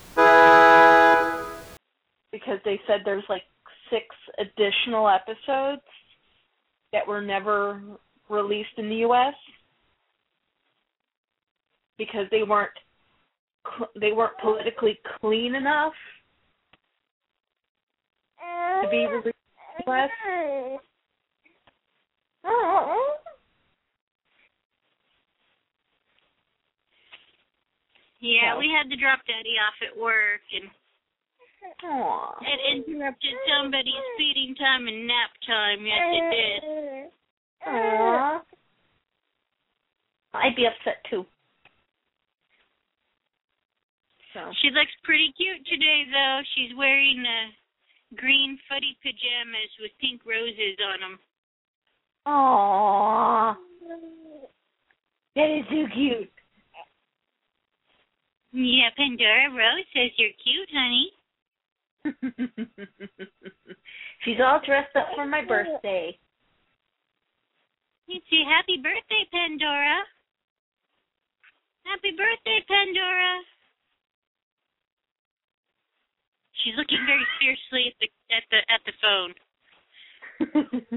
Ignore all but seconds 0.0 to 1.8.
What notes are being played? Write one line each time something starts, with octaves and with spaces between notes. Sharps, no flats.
E4 G#4 B4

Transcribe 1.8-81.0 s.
because they said there's like six additional episodes that were never released in the U.S. because they weren't they weren't politically clean enough to be released in the U.S. Yeah, we had to drop Daddy off at work, and Aw. it interrupted somebody's feeding time and nap time. Yes, it did. Aw. I'd be upset too. So She looks pretty cute today, though. She's wearing uh, green footy pajamas with pink roses on them. Aww. That is so cute. Yeah, Pandora Rose says you're cute, honey. She's all dressed up for my birthday. You say happy birthday, Pandora. Happy birthday, Pandora. She's looking very fiercely at the at the at the phone.